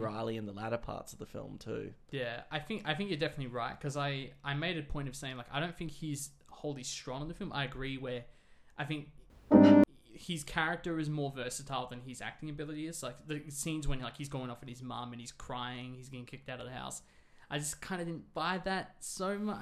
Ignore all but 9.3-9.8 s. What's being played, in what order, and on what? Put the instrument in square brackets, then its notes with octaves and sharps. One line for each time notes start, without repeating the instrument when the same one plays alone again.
[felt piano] G#2 G3 C4 D#4 [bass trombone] D4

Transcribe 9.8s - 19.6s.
his character is more versatile than his acting ability is. Like the scenes when like he's going off at his mum and he's crying, he's getting kicked out of the house. I just kind of didn't buy that so much.